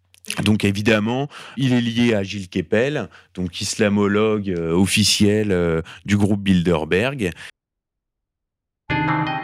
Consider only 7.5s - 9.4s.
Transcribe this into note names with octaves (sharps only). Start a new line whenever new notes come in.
C3 D#3 D4 G#4 A5
C#3 E3 C4
D#5 G5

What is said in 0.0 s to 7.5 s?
Donc évidemment, il est lié à Gilles Kepel, donc islamologue officiel du groupe Bilderberg.